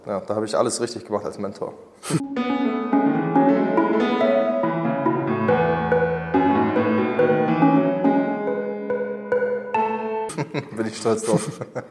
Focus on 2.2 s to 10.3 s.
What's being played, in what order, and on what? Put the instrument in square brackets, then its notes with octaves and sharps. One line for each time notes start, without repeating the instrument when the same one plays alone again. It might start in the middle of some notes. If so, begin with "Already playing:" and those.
Already playing: [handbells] C#4
[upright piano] B3
[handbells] C#4
[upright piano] A3
[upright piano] G#3 [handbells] C#4
[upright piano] D#3
E3
[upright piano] F#3 [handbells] C#4
[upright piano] A3
G#3
[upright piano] G#3 [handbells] E4
[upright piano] A3
B3
[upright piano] C#4 [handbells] E5
[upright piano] E3 [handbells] E4
[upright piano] C#3
[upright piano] B2 [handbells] E4
[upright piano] A2
[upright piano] E2 [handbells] B4
[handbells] B4
[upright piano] F#2 [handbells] C#4
[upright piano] A2
G#2
[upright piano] A2 [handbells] B4
[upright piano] B2
[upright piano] D#3 [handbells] B4
[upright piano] E3
[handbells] C#4
[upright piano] F#3
[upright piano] G#3 [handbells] C#4
[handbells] B4
B4
B4
[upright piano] A3 [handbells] A5